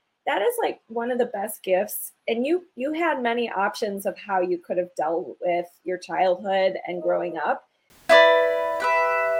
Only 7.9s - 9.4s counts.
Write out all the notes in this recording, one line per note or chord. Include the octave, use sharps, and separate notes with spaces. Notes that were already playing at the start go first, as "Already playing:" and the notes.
E4 B4 D5
G4 B4 E5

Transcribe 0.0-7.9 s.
that is like one of the best gifts and you you had many options of how you could have dealt with your childhood and growing up